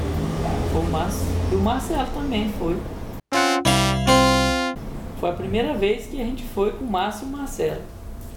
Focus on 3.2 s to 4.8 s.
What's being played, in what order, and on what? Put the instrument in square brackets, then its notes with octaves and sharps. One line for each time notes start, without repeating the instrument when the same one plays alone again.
[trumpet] C4 [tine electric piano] C#4 F4 F#5
[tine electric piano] C2 [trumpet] G3 [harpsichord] E4 F5
[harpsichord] C4 C5 [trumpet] F4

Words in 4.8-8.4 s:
Foi a primeira vez que a gente foi com o Márcio e o Marcelo.